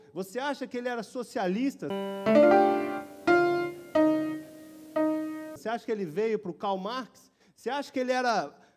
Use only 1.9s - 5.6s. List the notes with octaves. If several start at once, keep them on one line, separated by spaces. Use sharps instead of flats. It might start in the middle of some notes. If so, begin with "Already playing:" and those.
Already playing: G3
A3
D4
F4
G4
F4
D#4
D#4